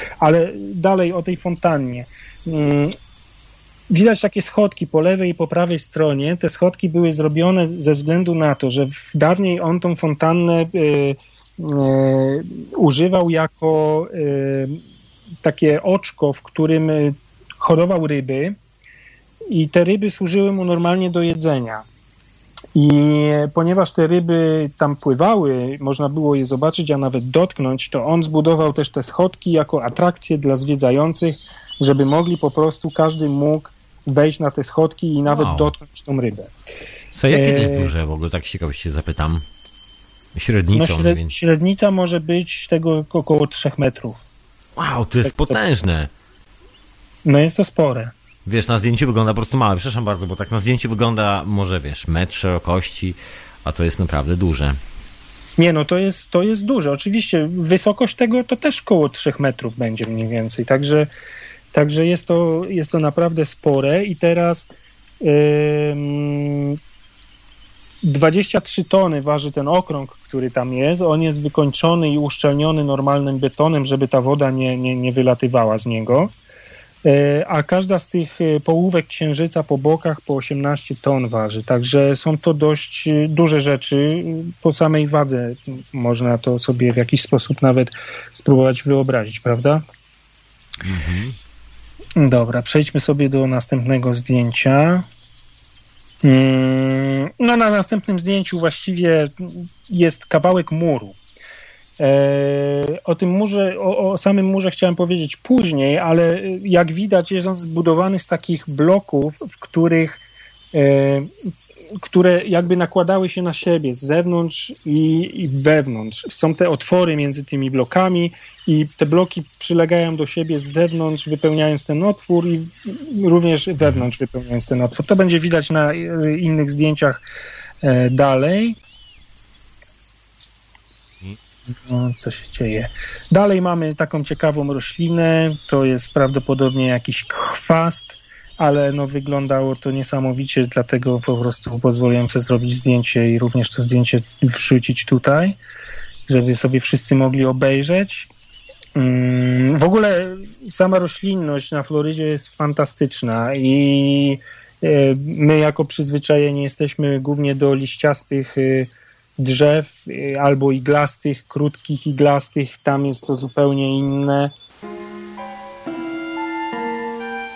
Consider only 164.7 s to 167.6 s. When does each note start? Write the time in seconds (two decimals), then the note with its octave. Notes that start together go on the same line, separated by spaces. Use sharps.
164.83 G#3 F4
165.37 C#5 G5 B5
165.87 E4 F5
166.37 A5
166.73 A#3 B5
167.21 G5